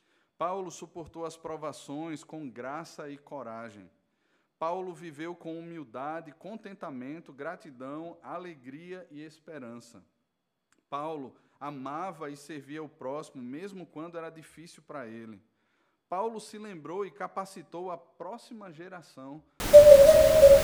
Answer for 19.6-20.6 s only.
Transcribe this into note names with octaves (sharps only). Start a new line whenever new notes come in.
D5
C#5
D#5
C#5